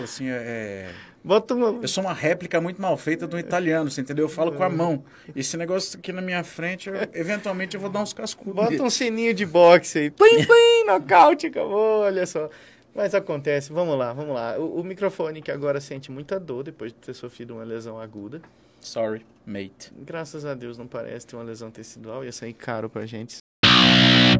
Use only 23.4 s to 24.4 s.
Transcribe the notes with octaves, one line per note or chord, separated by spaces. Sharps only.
B1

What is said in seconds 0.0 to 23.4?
Assim, é. Bota uma... Eu sou uma réplica muito mal feita do italiano, você entendeu? Eu falo com a mão. Esse negócio aqui na minha frente, eu, eventualmente eu vou dar uns cascudos. Bota um sininho de boxe aí. Plim, plim, nocaute, acabou, olha só. Mas acontece, vamos lá, vamos lá. O, o, microfone que agora sente muita dor depois de ter sofrido uma lesão aguda. Sorry, mate. Graças a Deus não parece ter uma lesão tecidual, ia sair caro pra gente se